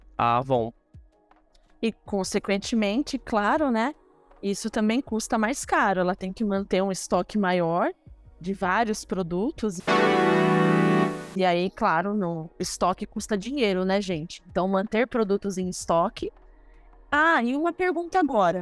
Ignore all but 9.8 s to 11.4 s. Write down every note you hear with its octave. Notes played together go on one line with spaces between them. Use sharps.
E3 G3 A3 B3 D4 F#4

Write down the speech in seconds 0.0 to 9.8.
a Avon. E, consequentemente, claro, né? Isso também custa mais caro. Ela tem que manter um estoque maior de vários produtos.